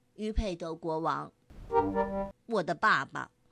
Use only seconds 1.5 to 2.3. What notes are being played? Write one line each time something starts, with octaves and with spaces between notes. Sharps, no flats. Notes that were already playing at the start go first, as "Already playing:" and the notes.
G2 G4 A#4
G3
A#4 D5
G3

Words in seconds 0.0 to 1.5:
于佩德国王，